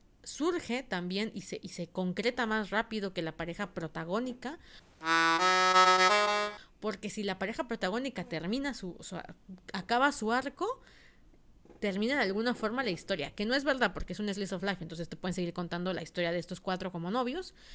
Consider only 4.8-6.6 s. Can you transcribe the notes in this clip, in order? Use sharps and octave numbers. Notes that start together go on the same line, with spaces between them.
E3
F#3
F#3
F#3
F#3
G#3
G#3